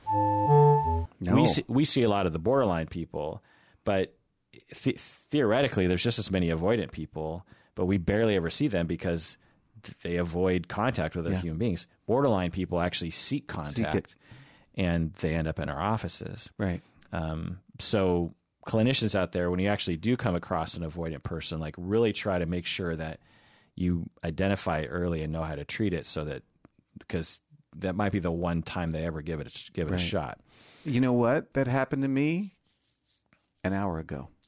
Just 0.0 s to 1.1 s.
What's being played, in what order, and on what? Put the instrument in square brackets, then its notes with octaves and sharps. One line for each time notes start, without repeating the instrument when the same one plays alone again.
[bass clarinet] G#2 [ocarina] A5
[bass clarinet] D3
E2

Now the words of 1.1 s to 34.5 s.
No. We see, we see a lot of the borderline people, but th- theoretically, there's just as many avoidant people, but we barely ever see them because they avoid contact with other Yeah. human beings. Borderline people actually seek contact, and they end up in our offices. Right. Um, so clinicians out there, when you actually do come across an avoidant person, like really try to make sure that you identify it early and know how to treat it, so that because that might be the one time they ever give it a, give it a shot. You know what? That happened to me an hour ago.